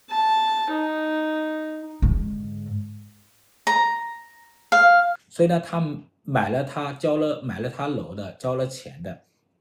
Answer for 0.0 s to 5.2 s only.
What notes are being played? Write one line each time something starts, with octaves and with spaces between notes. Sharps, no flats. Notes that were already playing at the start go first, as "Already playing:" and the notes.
A5
D#4
G#2 D3
A#5
F5